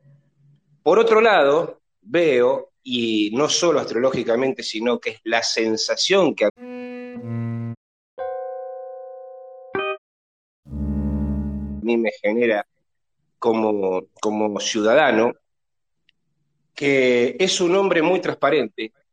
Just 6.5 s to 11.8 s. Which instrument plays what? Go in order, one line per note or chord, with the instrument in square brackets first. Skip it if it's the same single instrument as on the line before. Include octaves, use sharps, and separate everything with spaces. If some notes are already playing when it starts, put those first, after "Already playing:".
[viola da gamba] B3
A#2
[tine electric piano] B4 C5 F#5
[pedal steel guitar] G4 D#5
[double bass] D2 G#3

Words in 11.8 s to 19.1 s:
mí me genera como, como ciudadano, que es un hombre muy transparente,